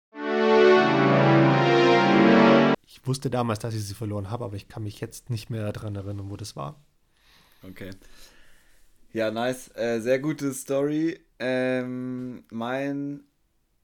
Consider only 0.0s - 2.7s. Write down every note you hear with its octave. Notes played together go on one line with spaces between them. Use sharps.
A3 D4 F#4
C#3 E3 G3
C4 F4 A#4
D3 G3 A#3 C#4 E4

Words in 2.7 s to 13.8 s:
ich wusste damals, dass ich sie verloren habe, aber ich kann mich jetzt nicht mehr daran erinnern, wo das war. Okay. Ja, nice. Äh, sehr gute Story. Ähm, mein